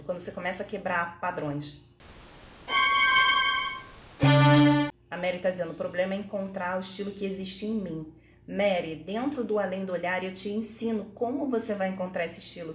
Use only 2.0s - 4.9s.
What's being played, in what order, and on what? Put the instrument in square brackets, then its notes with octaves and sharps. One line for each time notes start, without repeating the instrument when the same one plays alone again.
[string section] C6 C#6 G6
[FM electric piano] C#3 [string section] D4